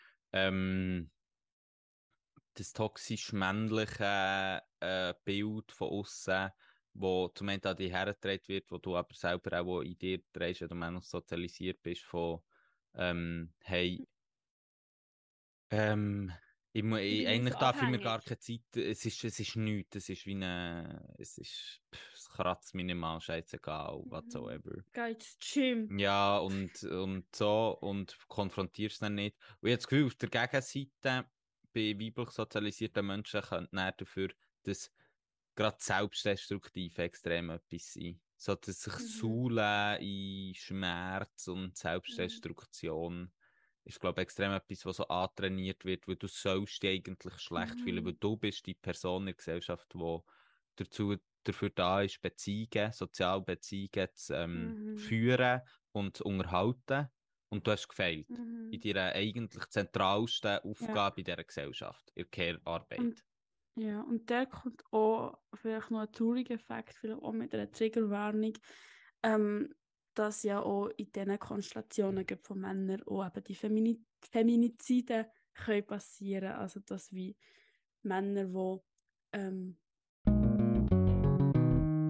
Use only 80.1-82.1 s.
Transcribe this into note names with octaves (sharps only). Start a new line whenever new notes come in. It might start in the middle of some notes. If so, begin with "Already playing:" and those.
B1 G#3
A#2
A#2
B1
F#2 F#3
F#1
C#3
C#3
B2 D#3
E1